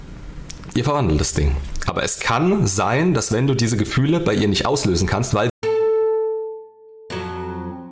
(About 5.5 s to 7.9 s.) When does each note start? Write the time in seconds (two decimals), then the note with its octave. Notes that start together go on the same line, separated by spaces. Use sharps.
5.63 A4
7.10 F2 F#3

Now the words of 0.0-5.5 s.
ihr verwandelt das Ding. Aber es kann sein, dass wenn du diese Gefühle bei ihr nicht auslösen kannst, weil